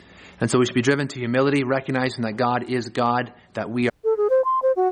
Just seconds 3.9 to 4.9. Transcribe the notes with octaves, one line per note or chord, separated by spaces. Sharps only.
A4
G#4
C5
C6
C5
F#4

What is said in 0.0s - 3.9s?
And so we should be driven to humility, recognizing that God is God, that we